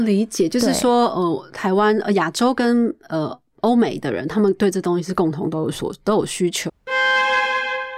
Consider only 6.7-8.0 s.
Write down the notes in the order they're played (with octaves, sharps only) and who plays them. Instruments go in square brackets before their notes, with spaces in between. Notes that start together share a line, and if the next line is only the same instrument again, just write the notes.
[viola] C5 G#5